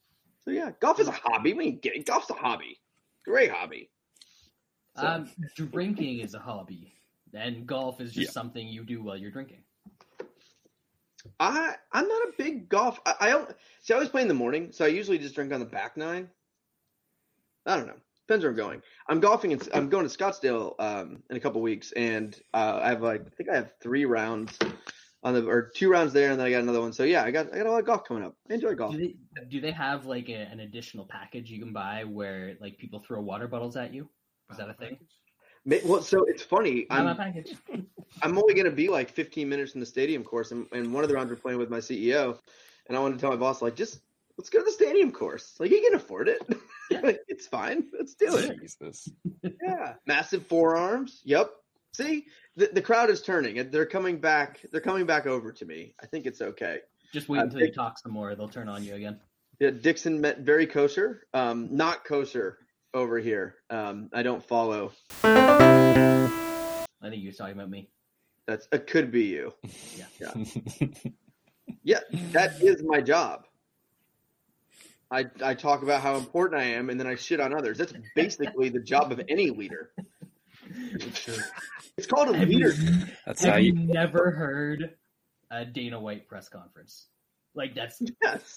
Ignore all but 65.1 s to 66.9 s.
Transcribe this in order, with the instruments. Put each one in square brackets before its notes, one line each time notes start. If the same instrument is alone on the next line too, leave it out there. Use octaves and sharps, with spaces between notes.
[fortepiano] A3
C4
D4
[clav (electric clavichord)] C3 [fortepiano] E4
[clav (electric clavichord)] C3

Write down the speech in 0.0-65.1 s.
So yeah, golf is a hobby. We ain't getting golf's a hobby. Great hobby. So- Um, drinking is a hobby, and golf is just Yeah. something you do while you're drinking. I I'm not a big golf. I, I don't see. I always play in the morning, so I usually just drink on the back nine. I don't know. Depends where I'm going. I'm golfing. In, I'm going to Scottsdale um, in a couple weeks, and uh, I have like I think I have three rounds on the or two rounds there, and then I got another one. So yeah, I got I got a lot of golf coming up. I enjoy golf. Do they do they have like a, an additional package you can buy where like people throw water bottles at you? Is that a thing? Well, so it's funny. I'm package. I'm only going to be like 15 minutes from the stadium course, and, and one of the rounds we're playing with my CEO, and I wanted to tell my boss like just let's go to the stadium course. Like you can afford it. Yeah. Like, it's fine. Let's do it. Jesus. Yeah, massive forearms. Yep. See, the the crowd is turning. They're coming back. They're coming back over to me. I think it's okay. Just wait Uh, until you talk some more. They'll turn on you again. Yeah, Dixon met very kosher. Um, not kosher over here. Um, I don't follow.